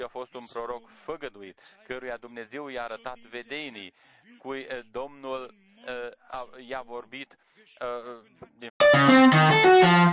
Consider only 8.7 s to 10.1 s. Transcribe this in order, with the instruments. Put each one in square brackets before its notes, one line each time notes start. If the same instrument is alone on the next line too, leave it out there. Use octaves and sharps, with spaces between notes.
[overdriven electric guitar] D5
C#3
C4
D#3
A4
F#4
F3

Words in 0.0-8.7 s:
a fost un proroc făgăduit, căruia Dumnezeu i-a arătat vedenii, cui uh, Domnul uh, i-a vorbit din